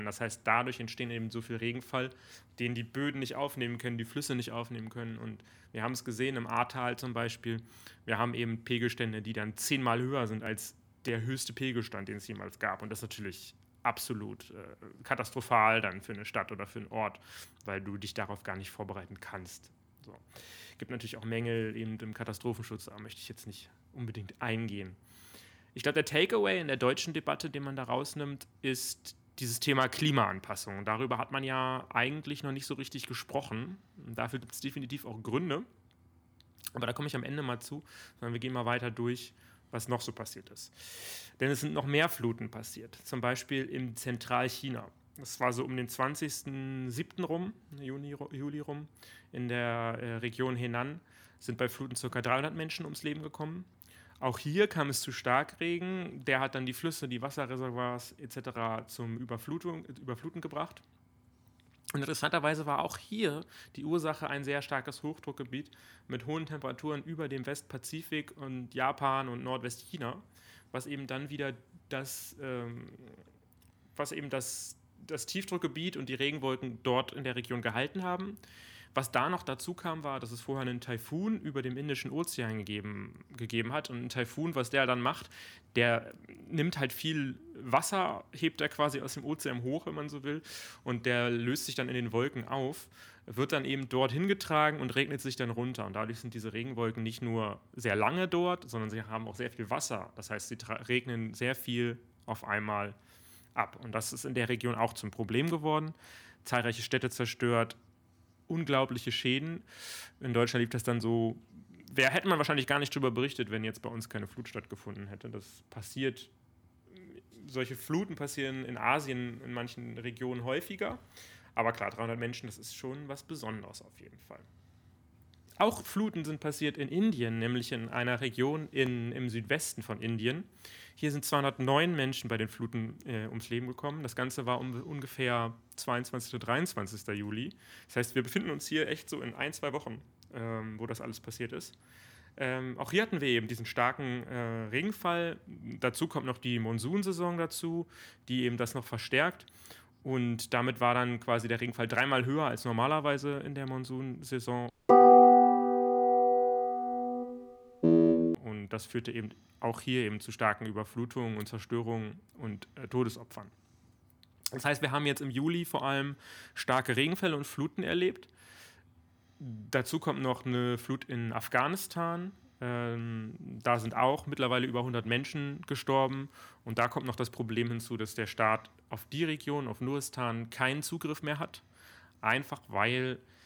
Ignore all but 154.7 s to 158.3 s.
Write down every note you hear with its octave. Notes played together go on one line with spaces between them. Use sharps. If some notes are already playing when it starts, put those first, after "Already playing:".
B3 G4
E2